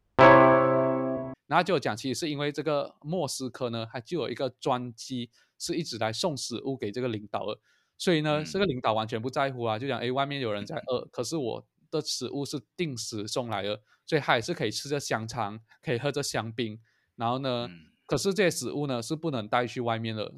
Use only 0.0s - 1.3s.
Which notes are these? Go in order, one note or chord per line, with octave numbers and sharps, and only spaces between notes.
C3 E4 C#5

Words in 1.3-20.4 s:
然后就有讲，其实是因为这个莫斯科呢，它就有一个专机是一直来送食物给这个领导的，所以呢，这个领导完全不在乎啊，就讲哎，外面有人在饿，可是我。的食物是定时送来的，所以他也是可以吃着香肠，可以喝着香槟。然后呢，可是这些食物呢是不能带去外面的。